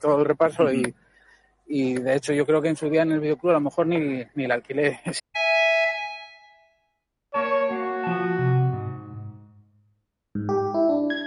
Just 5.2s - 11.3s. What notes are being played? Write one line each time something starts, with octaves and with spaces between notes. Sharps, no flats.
E5 G#5
A#3 A#4 C#5 A5
A#3 F#4 F5
F3 A5
C3
G#2
G#2
G4
E4
D4
G#6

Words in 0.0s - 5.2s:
todo el repaso y, y de hecho yo creo que en su día en el videoclub a lo mejor ni, ni la alquilé